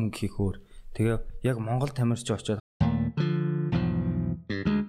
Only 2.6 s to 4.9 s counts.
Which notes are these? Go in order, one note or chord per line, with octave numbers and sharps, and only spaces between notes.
D#2 A#2 A3
D3 F3
B1 E2 G#2 F3
G2
D2 G#3